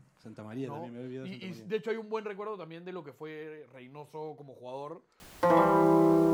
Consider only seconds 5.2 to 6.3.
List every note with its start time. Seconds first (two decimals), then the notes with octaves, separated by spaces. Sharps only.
5.43 F3
5.50 E3
5.57 G3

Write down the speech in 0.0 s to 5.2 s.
Santa María ¿no? también, me he olvidado de Y, Santa y de hecho hay un buen recuerdo también de lo que fue Reynoso como jugador.